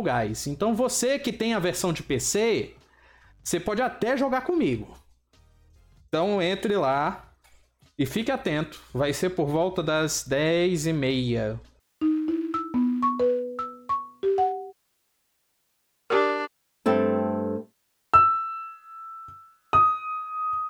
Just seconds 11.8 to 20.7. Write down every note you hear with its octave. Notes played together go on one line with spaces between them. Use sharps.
D#4
E4
E6
B3
C#6
B4
E6
C#6
G4
F#5
D4 G4 A#4
G2 A3 C4 A4
E6
D#6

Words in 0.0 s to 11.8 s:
Guys. Então você que tem a versão de PC, você pode até jogar comigo. Então entre lá e fique atento. Vai ser por volta das 10h30